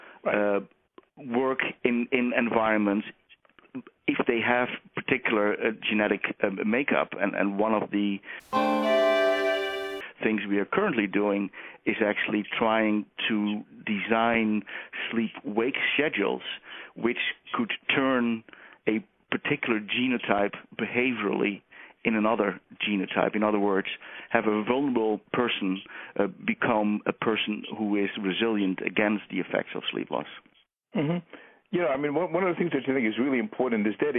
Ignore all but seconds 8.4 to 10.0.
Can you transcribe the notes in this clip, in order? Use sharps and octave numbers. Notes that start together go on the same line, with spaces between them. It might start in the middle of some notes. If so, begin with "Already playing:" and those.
A3 D4 G#4 C5 G5
G4 D5 E5